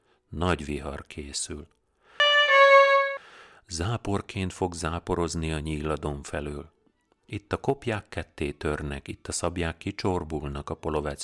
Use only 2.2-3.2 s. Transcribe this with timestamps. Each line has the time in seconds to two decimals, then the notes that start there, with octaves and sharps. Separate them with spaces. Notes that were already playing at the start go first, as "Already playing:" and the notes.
Already playing: D5
2.50 C#5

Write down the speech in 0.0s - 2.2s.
Nagy vihar készül.